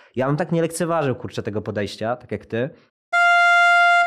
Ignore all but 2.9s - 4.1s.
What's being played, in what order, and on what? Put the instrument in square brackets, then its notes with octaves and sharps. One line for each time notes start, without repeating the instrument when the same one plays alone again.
[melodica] F5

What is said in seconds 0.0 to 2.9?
ja bym tak nie lekceważył, kurczę, tego podejścia, tak jak ty.